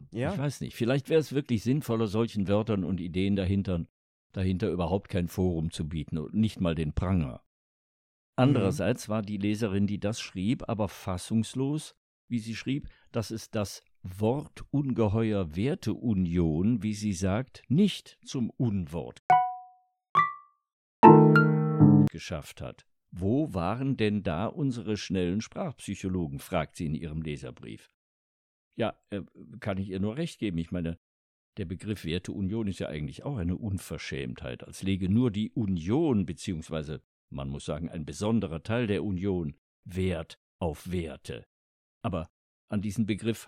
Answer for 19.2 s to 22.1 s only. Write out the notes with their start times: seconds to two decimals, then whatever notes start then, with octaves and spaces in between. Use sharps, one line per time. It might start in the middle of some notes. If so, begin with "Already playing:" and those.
19.30 F#5 B5
20.15 C#6 D6 B6
21.03 D#3 A3 F4 A5 A#5
21.36 F6
21.80 G#2 D3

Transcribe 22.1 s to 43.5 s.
geschafft hat. Wo waren denn da unsere schnellen Sprachpsychologen? fragt sie in ihrem Leserbrief. Ja, äh, kann ich ihr nur recht geben. Ich meine, der Begriff Werteunion ist ja eigentlich auch eine Unverschämtheit, als lege nur die Union, beziehungsweise man muss sagen, ein besonderer Teil der Union Wert auf Werte. Aber an diesen Begriff